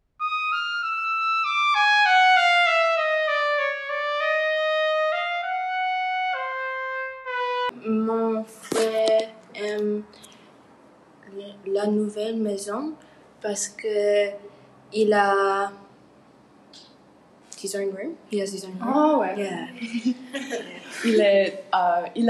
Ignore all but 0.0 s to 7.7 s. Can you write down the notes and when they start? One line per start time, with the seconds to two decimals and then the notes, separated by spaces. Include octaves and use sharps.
0.21 D#6
0.52 F6
0.83 E6
1.44 D6
1.75 G#5
2.06 F#5
2.36 F5
2.67 E5
2.97 D#5
3.28 D5
3.59 C#5
3.89 D5
4.21 D#5
5.13 F5
5.44 F#5
6.35 C5
7.27 B4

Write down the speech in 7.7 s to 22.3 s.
mon frère aime la nouvelle maison parce que il a his own room. He has his own room. Oh, ouais. Yeah. Il est uh, il